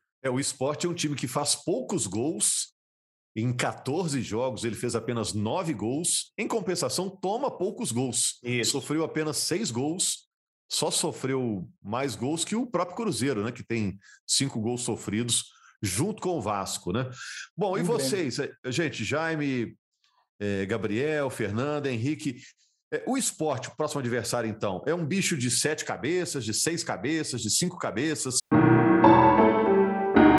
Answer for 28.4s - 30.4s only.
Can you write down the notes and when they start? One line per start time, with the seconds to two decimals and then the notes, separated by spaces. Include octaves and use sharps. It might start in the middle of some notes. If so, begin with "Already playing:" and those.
28.51 B1 A2 D#3
29.03 G#1 E2 C#5 A5 B5
29.38 A3 A4
29.66 G3
30.14 G1 D2 D#4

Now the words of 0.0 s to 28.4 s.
É, o esporte é um time que faz poucos gols. Em 14 jogos, ele fez apenas 9 gols. Em compensação, toma poucos gols. Isso. Sofreu apenas 6 gols. Só sofreu mais gols que o próprio Cruzeiro, né? Que tem cinco gols sofridos junto com o Vasco, né? Bom, e vocês, gente, Jaime, eh, Gabriel, Fernanda, Henrique. Eh, o esporte, o próximo adversário, então, é um bicho de sete cabeças, de seis cabeças, de cinco cabeças.